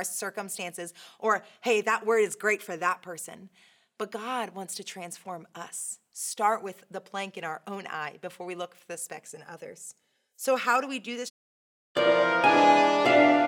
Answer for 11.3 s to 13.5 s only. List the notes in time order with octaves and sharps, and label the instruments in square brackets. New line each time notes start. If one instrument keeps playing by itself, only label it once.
[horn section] E3 F3 A#4 [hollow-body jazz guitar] D5
[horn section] E3 G#3 D4 [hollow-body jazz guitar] G#5
[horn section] B2 D4 [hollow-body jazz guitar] D5 E5 F5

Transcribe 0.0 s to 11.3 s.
circumstances, or, hey, that word is great for that person. But God wants to transform us. Start with the plank in our own eye before we look for the specks in others. So, how do we do this